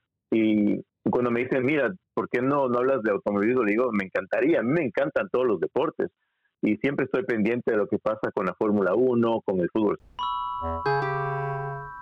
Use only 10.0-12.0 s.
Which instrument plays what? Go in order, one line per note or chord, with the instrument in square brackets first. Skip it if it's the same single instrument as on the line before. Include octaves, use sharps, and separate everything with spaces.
[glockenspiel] B5 C#6 E6
[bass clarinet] E2
[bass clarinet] C#3 [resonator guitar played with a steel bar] G#4 [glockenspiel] G6
[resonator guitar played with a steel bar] G4